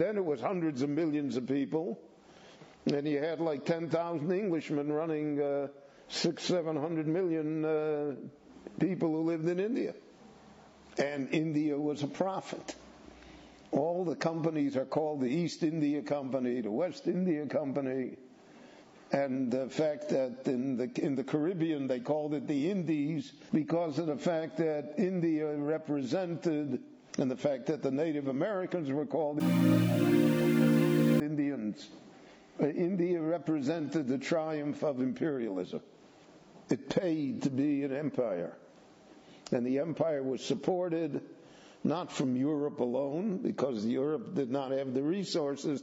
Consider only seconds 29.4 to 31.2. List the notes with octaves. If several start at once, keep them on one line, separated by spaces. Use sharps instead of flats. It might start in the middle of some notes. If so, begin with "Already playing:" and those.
Already playing: A#2 F3 C4 D#4 D5
D#5
D#3 A#3 D4 F4 C5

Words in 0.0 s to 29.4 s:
then it was hundreds of millions of people. And you had like 10,000 Englishmen running uh, six, seven hundred million uh, people who lived in India. And India was a profit. All the companies are called the East India Company, the West India Company, and the fact that in the in the Caribbean they called it the Indies because of the fact that India represented and the fact that the Native Americans were called